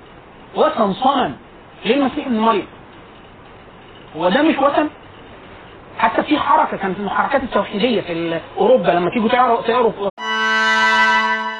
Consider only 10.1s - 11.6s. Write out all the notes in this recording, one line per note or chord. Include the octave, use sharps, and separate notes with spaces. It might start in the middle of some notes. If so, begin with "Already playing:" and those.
A3 B5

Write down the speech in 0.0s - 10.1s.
وثن صنم ليه المسيح ابن مريم. هو ده مش وثن؟ حتى في حركة كانت من الحركات التوحيدية في أوروبا لما تيجوا تقروا تقروا